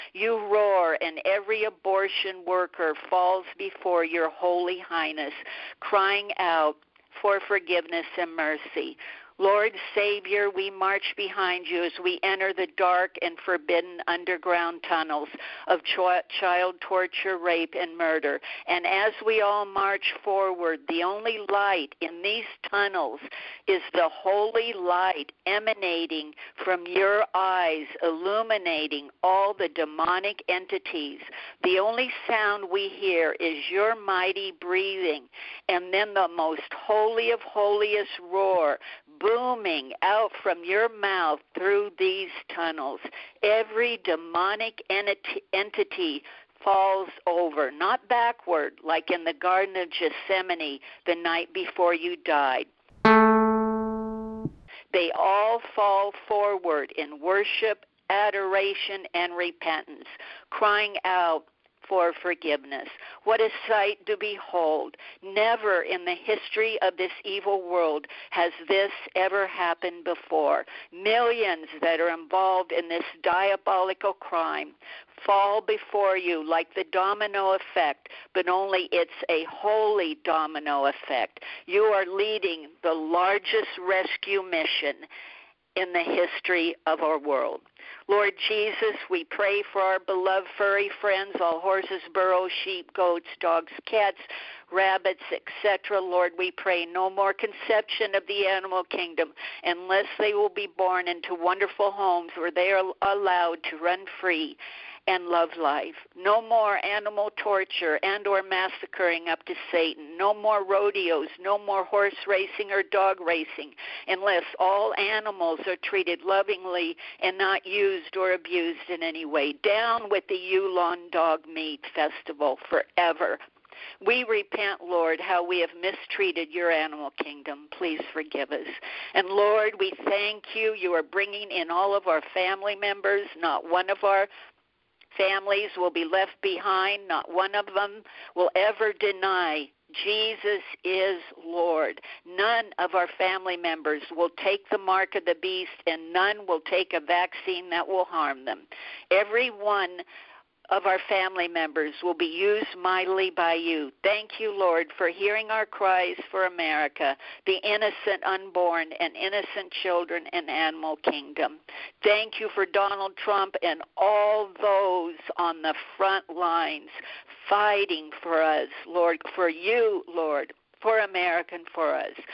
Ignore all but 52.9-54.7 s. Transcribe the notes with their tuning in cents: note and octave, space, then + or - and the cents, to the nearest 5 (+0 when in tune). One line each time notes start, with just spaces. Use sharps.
A3 +0 G#4 +40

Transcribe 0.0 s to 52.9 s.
You roar, and every abortion worker falls before your holy highness, crying out, for forgiveness and mercy. Lord Savior, we march behind you as we enter the dark and forbidden underground tunnels of ch- child torture, rape, and murder. And as we all march forward, the only light in these tunnels is the holy light emanating from your eyes, illuminating all the demonic entities. The only sound we hear is your mighty breathing, and then the most holy of holiest roar booming out from your mouth through these tunnels. Every demonic entity falls over, not backward like in the Garden of Gethsemane the night before you died.